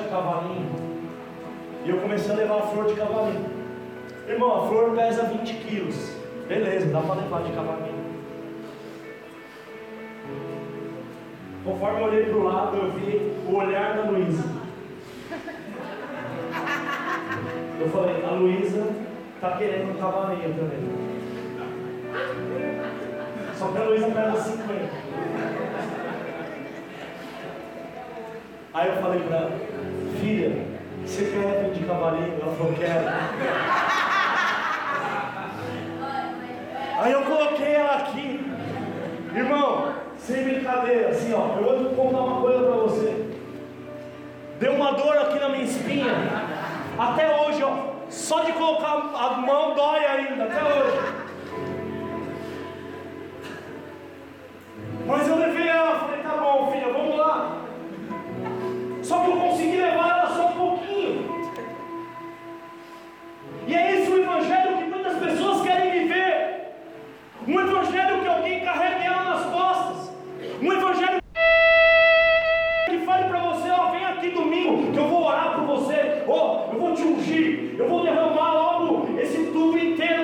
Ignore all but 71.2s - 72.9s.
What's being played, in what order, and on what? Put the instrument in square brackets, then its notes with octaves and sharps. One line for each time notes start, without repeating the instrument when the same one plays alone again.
[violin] E5
E5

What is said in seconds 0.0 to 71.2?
de cavalinho. E eu comecei a levar a flor de cavalinho. Irmão, a flor pesa 20 quilos. Beleza, dá para levar de cavalinho. Conforme eu olhei para o lado, eu vi o olhar da Luísa. Eu falei, a Luísa está querendo um cavalinho também. Só que a Luísa pesa 50. Aí eu falei para ela, filha, você quer vir de cavalinho? Ela falou, quero. Aí eu coloquei ela aqui. Irmão, sem brincadeira, assim ó, eu vou contar uma coisa para você. Deu uma dor aqui na minha espinha. Até hoje, ó. Só de colocar a mão dói ainda, até hoje. Mas eu levei ela, falei, tá bom, filha, vamos lá. Só que eu consegui levar ela só um pouquinho. E é esse o evangelho que muitas pessoas querem viver. Um evangelho que alguém carregue ela nas costas. Um evangelho